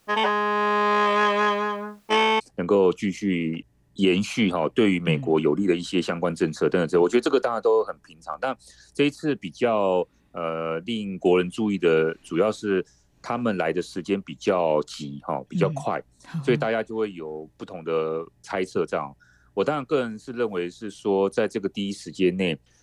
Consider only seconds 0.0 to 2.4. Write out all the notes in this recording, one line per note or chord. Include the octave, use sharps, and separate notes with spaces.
G#3
A3
G#3
A3